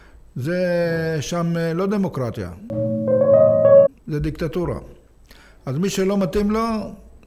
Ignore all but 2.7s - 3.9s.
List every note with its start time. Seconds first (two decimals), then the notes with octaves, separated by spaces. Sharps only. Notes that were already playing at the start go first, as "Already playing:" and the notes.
Already playing: A#2 A3 D#4 C#5
3.08 C5
3.21 C#5
3.34 D#5
3.65 C#5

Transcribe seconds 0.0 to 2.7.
זה שם uh, לא דמוקרטיה,